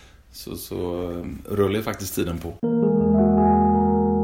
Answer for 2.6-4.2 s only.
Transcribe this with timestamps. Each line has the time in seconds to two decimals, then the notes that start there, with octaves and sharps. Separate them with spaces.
2.63 E3 A#3 A#4
2.83 G#3 G#4
3.00 E2 G#3 G#4
3.14 E5
3.19 F#4 F#5
3.37 E2 G#4 G#5
3.74 E2 A#4 A#5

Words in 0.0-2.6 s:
så, så rullar ju faktiskt tiden på.